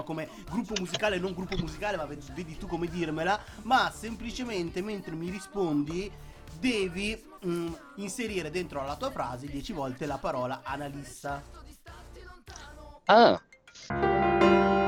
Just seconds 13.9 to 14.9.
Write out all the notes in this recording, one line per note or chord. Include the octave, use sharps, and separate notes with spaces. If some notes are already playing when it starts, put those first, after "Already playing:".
Already playing: C#2 F4
G4
G3
F4
G3 F4